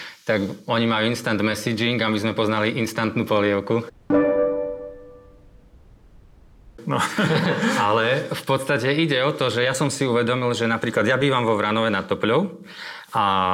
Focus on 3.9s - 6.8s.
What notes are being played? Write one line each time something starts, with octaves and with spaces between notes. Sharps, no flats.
D4 B4 D5